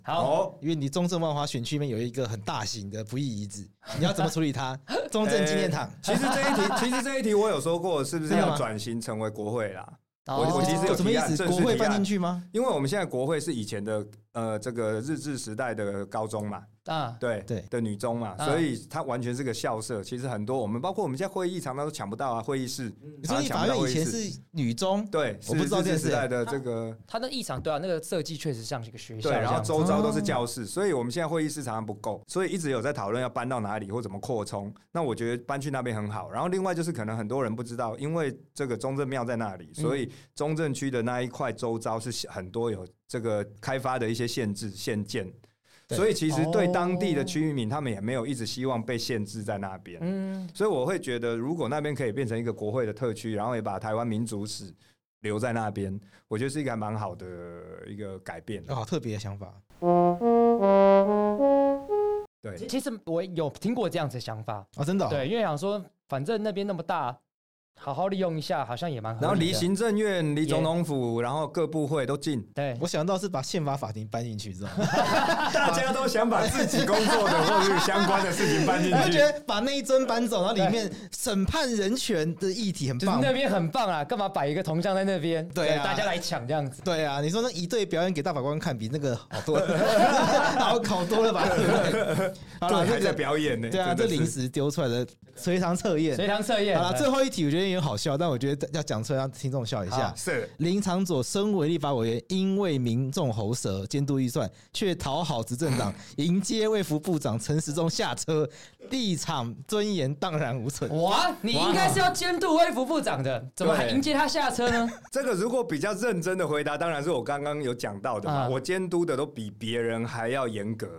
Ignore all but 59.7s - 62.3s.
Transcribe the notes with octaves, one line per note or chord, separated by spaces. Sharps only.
F3
A#3
G3
G#3
C#4
G#4